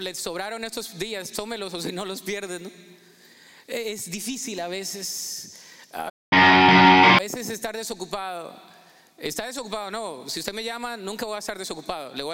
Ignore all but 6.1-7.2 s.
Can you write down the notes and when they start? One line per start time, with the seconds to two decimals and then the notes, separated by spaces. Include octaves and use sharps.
6.33 F#2
6.68 F#2
7.03 A#2